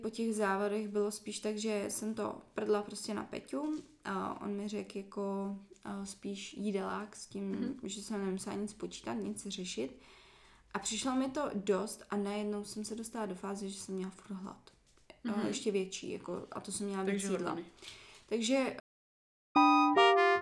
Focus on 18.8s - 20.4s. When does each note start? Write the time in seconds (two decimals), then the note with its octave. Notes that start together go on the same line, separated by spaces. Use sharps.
19.56 D4 G5 B5 D#6
19.96 G4 A#4 F5 D6
20.17 F4